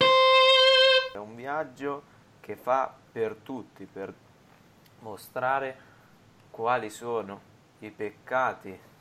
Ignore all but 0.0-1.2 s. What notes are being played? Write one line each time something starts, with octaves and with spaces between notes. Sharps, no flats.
C5